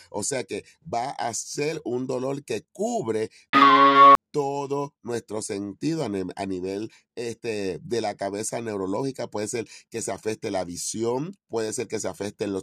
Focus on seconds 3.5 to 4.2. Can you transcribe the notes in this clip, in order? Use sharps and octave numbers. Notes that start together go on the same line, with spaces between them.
C#3 D#6
C#6
C6
C#6
C#6